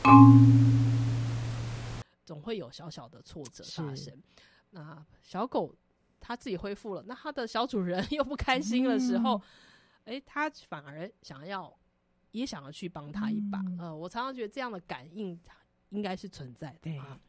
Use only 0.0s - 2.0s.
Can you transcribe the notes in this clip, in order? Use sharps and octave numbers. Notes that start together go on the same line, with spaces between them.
A#2 C4 C#4 G#5 C6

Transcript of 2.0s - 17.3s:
总会有小小的挫折发生。那小狗。他自己恢复了，那他的小主人 又不开心的时候，哎、他反而想要，也想要去帮他一把。嗯、呃，我常常觉得这样的感应应该是存在的啊。